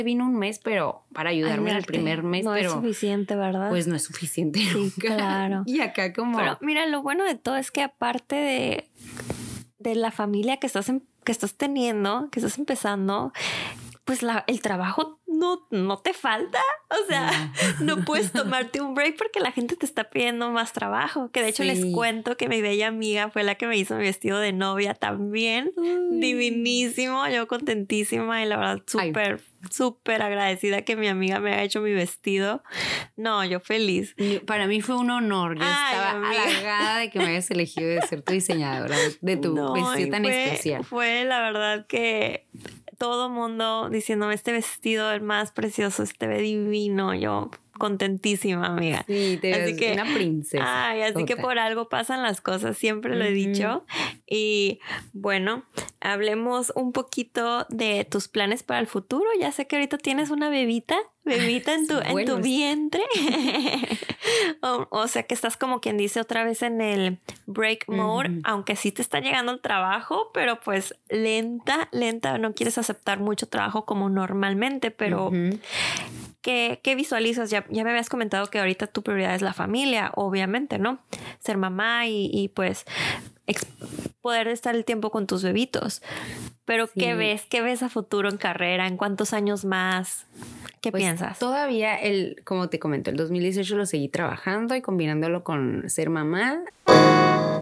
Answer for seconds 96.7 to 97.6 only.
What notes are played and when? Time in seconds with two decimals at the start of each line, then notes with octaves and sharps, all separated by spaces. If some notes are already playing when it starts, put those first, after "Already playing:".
96.88 A#1 G#2 D#3 F#4